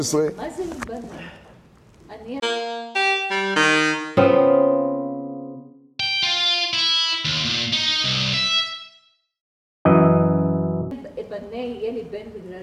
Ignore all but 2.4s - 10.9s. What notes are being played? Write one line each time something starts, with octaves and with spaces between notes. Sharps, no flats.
A#3
G4
G3
D#3
C#3 B3 C4 F4
G5
F4
E4
D#2
A#2
D#4
C2
E5
F#2 E3 D#5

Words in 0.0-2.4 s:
עשרה. מה זה ייבנה? אני